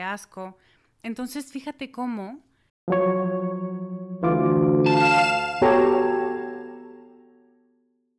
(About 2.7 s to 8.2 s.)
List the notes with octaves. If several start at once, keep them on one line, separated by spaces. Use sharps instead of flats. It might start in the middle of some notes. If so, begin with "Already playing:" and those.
F3 F#3 C#5
D2 E3 F4 D6
F5 A5 E7
B3 F#4 G4 A4 C#5 A#5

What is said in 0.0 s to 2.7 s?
asco. Entonces fíjate cómo